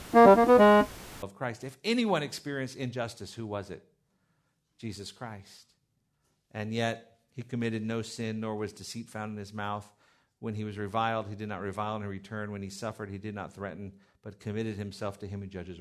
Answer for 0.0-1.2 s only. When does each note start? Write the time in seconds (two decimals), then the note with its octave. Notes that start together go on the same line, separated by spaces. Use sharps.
0.14 A#3
0.25 G3
0.36 A#3
0.47 B3
0.58 G#3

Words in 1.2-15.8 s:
of Christ, if anyone experienced injustice, who was it? Jesus Christ. And yet, he committed no sin, nor was deceit found in his mouth. When he was reviled, he did not revile in return. When he suffered, he did not threaten, but committed himself to him who judges